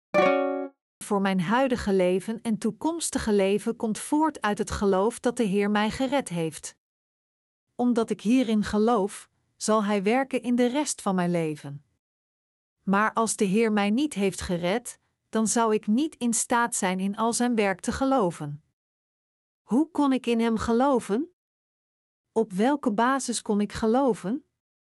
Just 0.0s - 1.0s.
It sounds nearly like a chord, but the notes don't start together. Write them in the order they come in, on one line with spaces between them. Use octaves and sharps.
D5 F#4 C#5 C#4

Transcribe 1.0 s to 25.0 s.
voor mijn huidige leven en toekomstige leven komt voort uit het geloof dat de Heer mij gered heeft. Omdat ik hierin geloof, zal Hij werken in de rest van mijn leven. Maar als de Heer mij niet heeft gered, dan zou ik niet in staat zijn in al zijn werk te geloven. Hoe kon ik in Hem geloven? Op welke basis kon ik geloven?